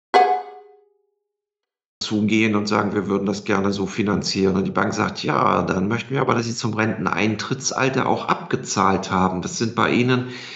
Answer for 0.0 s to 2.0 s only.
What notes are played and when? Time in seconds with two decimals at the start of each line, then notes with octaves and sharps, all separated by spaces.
0.14 G4 G#4 F#5